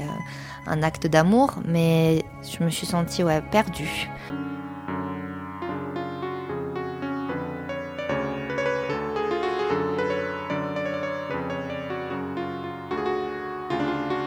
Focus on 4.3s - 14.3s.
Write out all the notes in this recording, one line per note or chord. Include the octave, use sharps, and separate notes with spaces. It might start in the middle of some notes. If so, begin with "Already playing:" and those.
Already playing: F#2 D3 C#4
F#2 D3
F4
F#2 C#3 D4
F4
F#4
F2 C#3 G#4
F#4
C#4
F2 D3 B4
C#5
D5
D2 C#3 C#5
B4
C#5
B4
B4
D2 D3 A4
G#4
F4
F#4
G#4
F#2 D3 A4
B4
C#5
F#2 D3 D5
D5
C#5
D5
C#5
F2 C#3 B4
C#5
D5
F#4
F#2 C#3 F#4
F4
F4
D2 D3 F#4
G#4
F#4
D2 C#3 F4
D4
F4
F#4